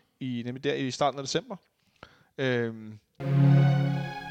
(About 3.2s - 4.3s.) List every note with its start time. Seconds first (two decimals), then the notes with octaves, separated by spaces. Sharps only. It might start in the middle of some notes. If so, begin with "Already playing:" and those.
Already playing: C#3 F3
3.39 F#5
3.81 G#5